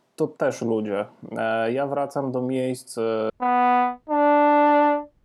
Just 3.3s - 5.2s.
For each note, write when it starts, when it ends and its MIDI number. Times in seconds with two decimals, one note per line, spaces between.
3.42 3.92 59
4.10 5.00 62